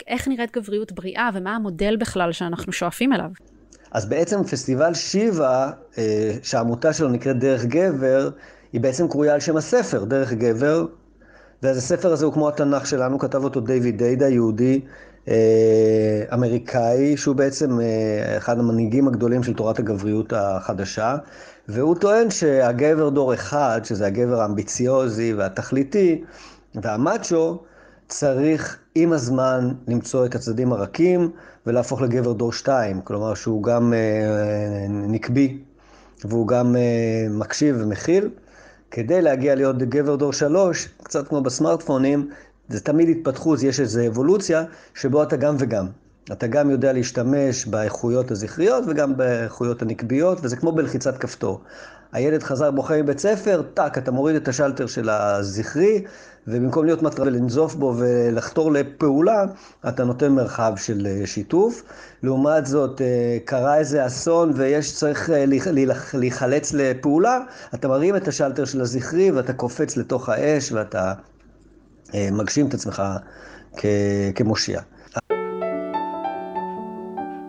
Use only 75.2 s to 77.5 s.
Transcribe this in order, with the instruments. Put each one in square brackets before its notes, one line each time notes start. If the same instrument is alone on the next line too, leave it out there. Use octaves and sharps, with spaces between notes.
[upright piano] F#3 A4
F#3
E5
D4
E4 A5
E4
G5
F#3
F#3 A5
A3
F#3
D4 G5